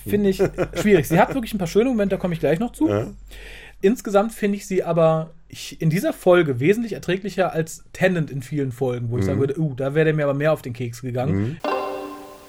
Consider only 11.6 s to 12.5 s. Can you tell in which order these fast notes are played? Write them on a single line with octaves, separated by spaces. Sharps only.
D4 G4 C5